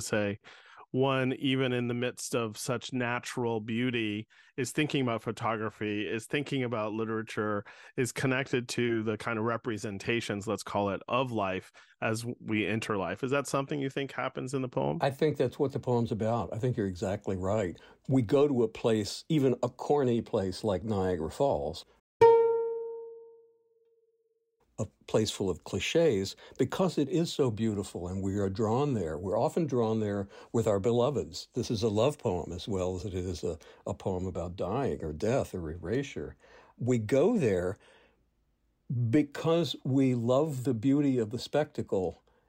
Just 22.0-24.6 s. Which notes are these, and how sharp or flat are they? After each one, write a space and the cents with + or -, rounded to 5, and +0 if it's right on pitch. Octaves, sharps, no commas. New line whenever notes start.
A#4 -25